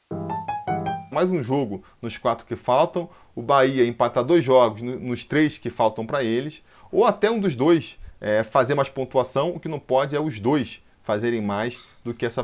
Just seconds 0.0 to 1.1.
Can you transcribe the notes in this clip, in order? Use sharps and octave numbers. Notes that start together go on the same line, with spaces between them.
G2 E3 G#3
A5
G#5
G2 E3 G#3 F#5
G5